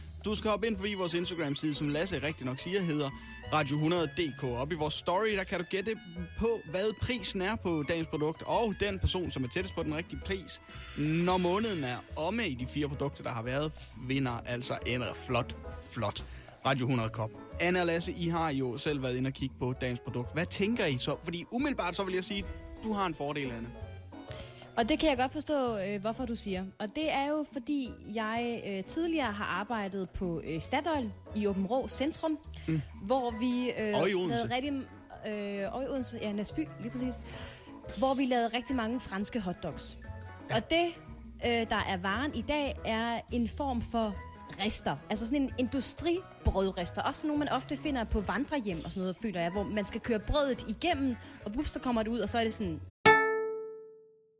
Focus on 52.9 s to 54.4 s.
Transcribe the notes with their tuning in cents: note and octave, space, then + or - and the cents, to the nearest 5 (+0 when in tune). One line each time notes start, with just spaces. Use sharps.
A4 +0